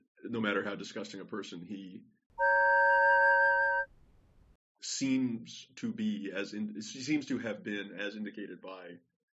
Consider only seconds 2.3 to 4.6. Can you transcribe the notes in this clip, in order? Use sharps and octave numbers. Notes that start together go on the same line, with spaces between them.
C#5 A#5 G6